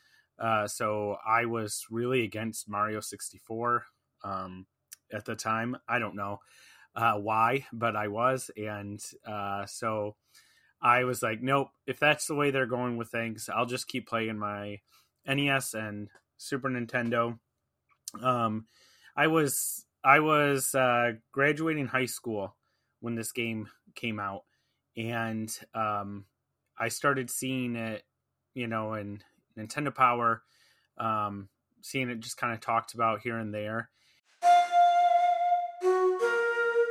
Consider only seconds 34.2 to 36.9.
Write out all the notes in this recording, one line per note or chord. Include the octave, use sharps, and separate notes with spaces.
F5
F#4
A#4